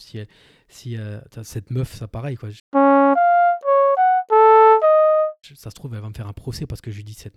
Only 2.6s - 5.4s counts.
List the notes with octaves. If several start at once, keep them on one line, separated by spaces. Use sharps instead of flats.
C#4
F5
C#5
F#5
A4
D#5